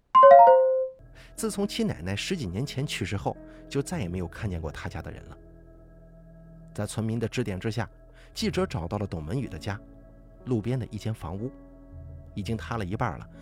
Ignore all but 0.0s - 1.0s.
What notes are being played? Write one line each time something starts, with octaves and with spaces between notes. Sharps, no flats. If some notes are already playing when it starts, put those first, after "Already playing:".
C6
C#5
F5
A#5
C5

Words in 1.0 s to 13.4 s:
自从其奶奶十几年前去世后，就再也没有看见过他家的人了。在村民的指点之下，记者找到了董文宇的家，路边的一间房屋，已经塌了一半了，